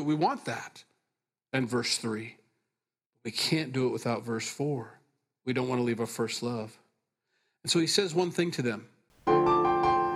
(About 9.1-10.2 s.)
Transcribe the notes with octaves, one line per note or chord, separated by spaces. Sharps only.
D3 F3 A3 G5 C6
A5 D6
G5 C6
G5 C6